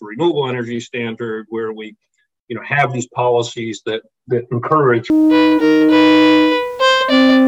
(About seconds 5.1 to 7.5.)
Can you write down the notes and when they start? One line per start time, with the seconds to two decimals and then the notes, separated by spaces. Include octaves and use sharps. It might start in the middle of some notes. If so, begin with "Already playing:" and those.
Already playing: D#4
5.31 B4
5.60 D#4 A#4
5.91 B4
6.80 C5
7.10 C4 D5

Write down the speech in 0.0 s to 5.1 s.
to renewable energy standard, where we, you know, have these policies that that encourage